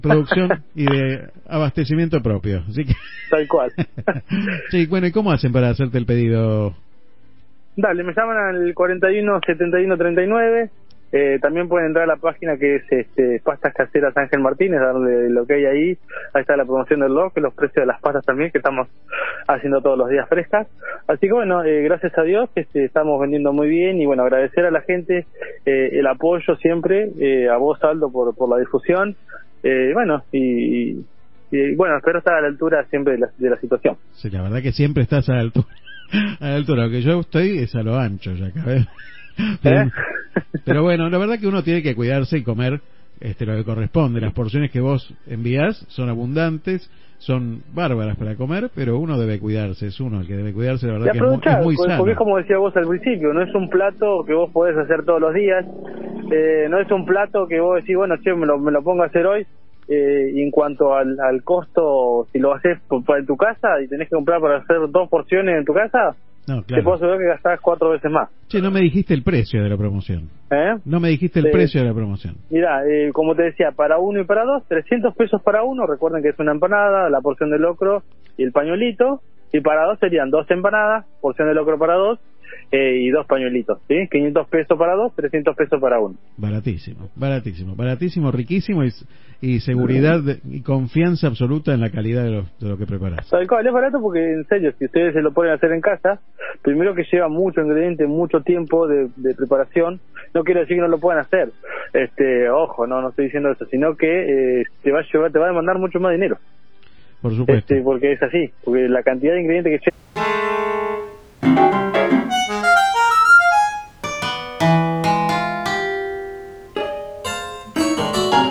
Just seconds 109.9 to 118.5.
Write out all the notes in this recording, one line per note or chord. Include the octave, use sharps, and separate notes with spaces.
G#3 A3
A#2 E3 G3 C4 D#4
D4 F#4 G#4 D5 E5 G5
C2 G3 C6
F4 G#4 A#4 C#5 D5 E5
G3 A3 A#3 C4 C#4
F#5
G#3
F5
G5
A#4
E6
F6
F5
G#5
D5
B3
E3
G#3
F4
G4
G#4 D5 D#5
C5 F5 A5
D#4 E4 C#5 D#5 E5 G5
A2 D#3 G#3 A3 D4
F#4 D5 E5
F#2 A2 C3 G#4 A#4 G#5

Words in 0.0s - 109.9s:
producción y de abastecimiento propio. Así que, Tal cual. sí, bueno, ¿y cómo hacen para hacerte el pedido? Dale, me llaman al 41 71 39 Eh, también pueden entrar a la página que es este, Pastas Caseras Ángel Martínez, darle lo que hay ahí. Ahí está la promoción del log, los precios de las pastas también, que estamos haciendo todos los días frescas. Así que bueno, eh, gracias a Dios este, estamos vendiendo muy bien y bueno, agradecer a la gente eh, el apoyo siempre, eh, a vos Aldo por, por la difusión. Eh, bueno, y, y bueno, espero estar a la altura siempre de la, de la situación. Sí, la verdad que siempre estás a la altura. A la altura, lo que yo estoy es a lo ancho ya, ¿sabes? Pero, ¿Eh? pero bueno, la verdad que uno tiene que cuidarse y comer este lo que corresponde. Las porciones que vos envías son abundantes, son bárbaras para comer, pero uno debe cuidarse, es uno el que debe cuidarse, la verdad que es muy, es muy porque, sano. porque es como decía vos al principio, no es un plato que vos podés hacer todos los días, eh, no es un plato que vos decís, bueno, che, me lo, me lo pongo a hacer hoy, eh, y en cuanto al, al costo, si lo haces por- para en tu casa y tenés que comprar para hacer dos porciones en tu casa, No, te puedo claro. asegurar que gastás cuatro veces más. Che, no me dijiste el precio de la promoción. ¿eh? No me dijiste el precio de la promoción. Mira, eh, como te decía, para uno y para dos, 300 pesos para uno, recuerden que es una empanada, la porción de locro y el pañuelito, y para dos serían dos empanadas, porción de locro para dos, eh, y dos pañuelitos, ¿sí? 500 pesos para dos, 300 pesos para uno. Baratísimo, baratísimo, baratísimo, riquísimo y, y seguridad de- y confianza absoluta en la calidad de lo, de lo que preparas. Tal cual, es barato porque, en serio, si ustedes se lo pueden hacer en casa, primero que lleva mucho ingrediente, mucho tiempo de, de preparación, no quiere decir que no lo puedan hacer. Este, ojo, no, no estoy diciendo eso, sino que eh, te va a llevar, te va a demandar mucho más dinero. Por supuesto. Este, porque es así, porque la cantidad de ingredientes que